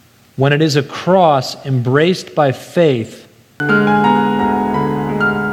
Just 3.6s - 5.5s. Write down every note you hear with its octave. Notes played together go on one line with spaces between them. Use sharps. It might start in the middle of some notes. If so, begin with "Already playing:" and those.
Already playing: D3 F#6
G#3 F6
G#5
B3 A#5
D2 A#5
D3 B5
G#3
F6